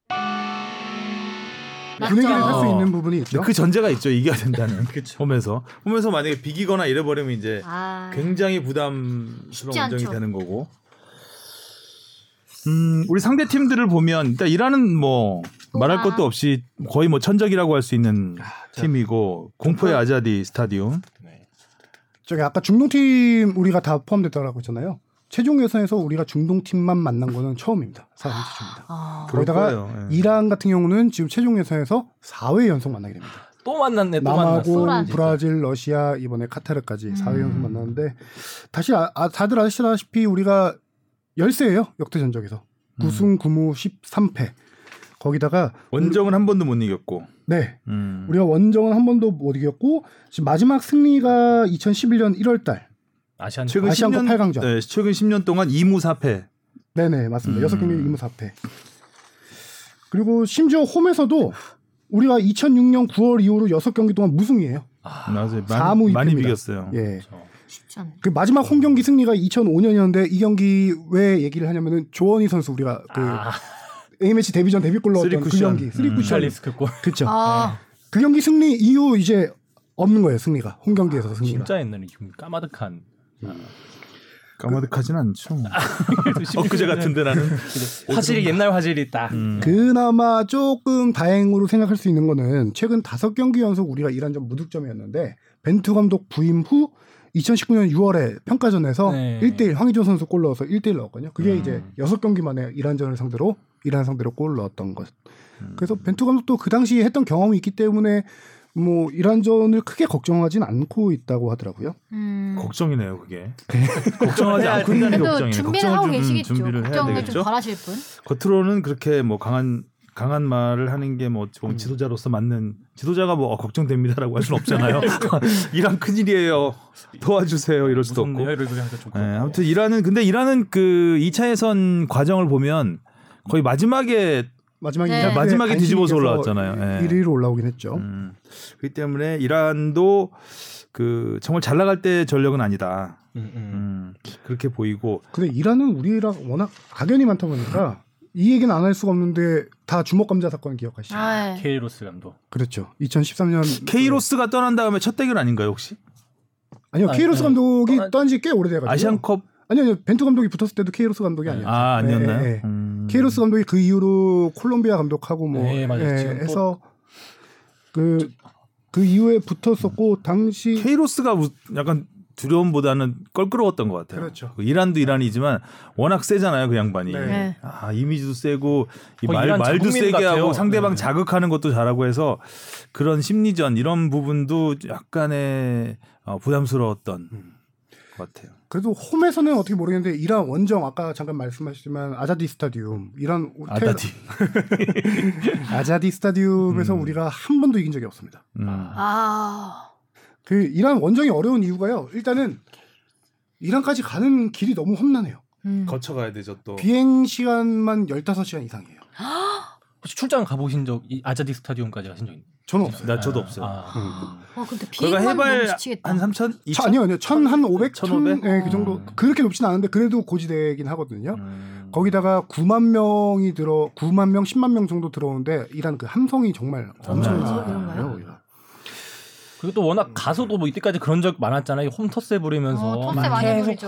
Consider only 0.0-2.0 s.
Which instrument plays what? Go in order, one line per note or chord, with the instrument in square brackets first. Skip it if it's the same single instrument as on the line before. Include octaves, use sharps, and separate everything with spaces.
[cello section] G#3 A#3 [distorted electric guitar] F#4 A4 [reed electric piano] F#5 D6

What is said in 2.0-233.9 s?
분위기를 할수 어. 있는 부분이 있죠. 그 전제가 있죠 이겨야 된다는 홈에서 홈에서 만약에 비기거나 이래버리면 이제 아, 굉장히 부담스러운 운정이. 되는 거고. 음, 우리 상대 팀들을 보면 일단 이란은 뭐 말할 우와. 것도 없이 거의 뭐 천적이라고 할 수 있는 자. 팀이고 공포의 아자디 스타디움. 네. 저기 아까 중동팀 우리가 다 포함됐다고 했잖아요. 최종 예선에서 우리가 중동 팀만 만난 거는 처음입니다. 사상 최초입니다. 아, 거예요. 예. 이란 같은 경우는 지금 최종 예선에서 4회 연속 만나게 됩니다. 또 만났네 또. 만났어. 브라질, 러시아 이번에 카타르까지 음. 4회 연속 만났는데 다시 아, 아, 다들 아시다시피 우리가 열세예요 역대 전적에서 음. 9승 9무 13패 거기다가 원정은 한 번도 못 이겼고. 네 음. 우리가 원정은 한 번도 못 이겼고 지금 마지막 승리가 2011년 1월 달 아시안 최근 아시안컵 10년, 팔강전. 네, 최근 10년 동안 2무 4패. 네네 맞습니다 음. 여섯 경기 2무 4패 그리고 심지어 홈에서도 우리가 2006년 9월 이후로 여섯 경기 동안 무승이에요 맞아요. 사무 많이, 많이 이패입니다. 비겼어요. 예 그렇죠. 쉽지. 그 마지막 홈 경기 승리가 2005년이었는데 이 경기 왜 얘기를 하냐면은 조원희 선수 우리가 그 아, A매치 데뷔전 데뷔골 넣었던 그 쿠션. 경기 쓰리 음. 쿠션 찰리스크 골 그쵸 아, 그 경기 승리 이후 이제 없는 거예요 승리가 홈 경기에서 승리가 진짜 옛날에 좀 까마득한 까마득하진 않죠. 엊그제 같은데 나는. 화질이 옛날 화질이 딱 음. 그나마 조금 다행으로 생각할 수 있는 거는 최근 다섯 경기 연속 우리가 이란전 무득점이었는데 벤투 감독 부임 후 2019년 6월에 평가전에서 네. 1대1 황의조 선수 골 넣어서 1대1 넣었거든요. 그게 음. 이제 여섯 경기 만에 이란전을 상대로 이란 상대로 골 넣었던 것. 음. 그래서 벤투 감독도 그 당시에 했던 경험이 있기 때문에 뭐 이란전을 크게 걱정하진 않고 있다고 하더라고요. 음. 걱정이네요, 그게. 걱정하지 않고 있는 게 그래도 걱정이네. 준비를 하고 계시겠죠. 준비를 해야 걱정을 되겠죠. 좀 덜하실 분. 겉으로는 그렇게 뭐 강한 강한 말을 하는 게 뭐 지도자로서 맞는 지도자가 뭐 어, 걱정됩니다라고 할 수는 없잖아요. 이란 큰일이에요. 도와주세요. 이럴 수도 없고. 네. 아무튼 이란은 근데 이란은 그 2차 예선 과정을 보면 거의 마지막에 마지막에 네. 이란에 마지막에 뒤집어서 올라왔잖아요. 네. 1위로 올라오긴 했죠. 음, 그렇기 때문에 이란도 그 정말 잘 나갈 때 전력은 아니다. 음, 음. 음, 그렇게 보이고 근데 이란은 우리랑 워낙 악연이 많다 보니까 이 얘기는 안 할 수가 없는데 다 주먹 감자 사건 기억하시죠? 아, 예. 케이로스 감독 그렇죠. 2013년 케이로스가 떠난 다음에 첫 대결 아닌가요 혹시? 아니요 아니, 케이로스 아니, 감독이 떠난 지 꽤 오래돼가지고 아시안컵 아니요 아니요 벤투 감독이 붙었을 때도 케이로스 감독이 아니었죠. 아 아니었나요? 예, 예. 음. 케이로스 감독이 그 이후로 콜롬비아 감독하고 뭐 네, 맞아요. 예, 지금 또- 해서 그그 이후에 붙었었고 당시 케이로스가 무- 약간 두려움보다는 껄끄러웠던 것 같아요. 그렇죠. 그 이란도 이란이지만 워낙 세잖아요, 그 양반이. 네. 네. 아 이미지도 세고 이 말, 말도 세게 같아요. 하고 상대방 네. 자극하는 것도 잘하고 해서 그런 심리전 이런 부분도 약간의 어, 부담스러웠던 음. 것 같아요. 그래도 홈에서는 어떻게 모르겠는데 이란 원정 아까 잠깐 말씀하셨지만 아자디 스타디움 이란 아다디. 아자디 스타디움에서 음. 우리가 한 번도 이긴 적이 없습니다. 음. 아, 그 이란 원정이 어려운 이유가요. 일단은 이란까지 가는 길이 너무 험난해요. 음. 거쳐가야 되죠 또. 비행 시간만 15시간 이상이에요. 혹시 출장 가보신 적 이 아자디 스타디움까지 가신 적 있나요? 저는 없어요. 나 저도 없어요. 아. 와, 근데 거기가 비행만 너무 해발 지치겠다. 한 3천? 저, 2천? 아니요, 아니요. 천한 500, 1500? 천, 네, 그 정도. 음. 그렇게 높진 않은데 그래도 고지대긴 하거든요. 음. 거기다가 9만 명이 들어 9만 명, 10만 명 정도 들어오는데 이란 그 함성이 정말. 엄청나요. 그리고 또 워낙 가서도 뭐 이때까지 그런 적 많았잖아요. 홈 텃세 부리면서 어, 막 많이 계속 부리죠.